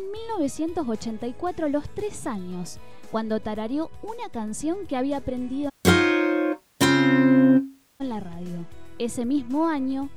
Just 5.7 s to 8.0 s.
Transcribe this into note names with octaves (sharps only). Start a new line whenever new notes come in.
D#4 F4 G#4 C5 C#5
C#3 C4 F4 C5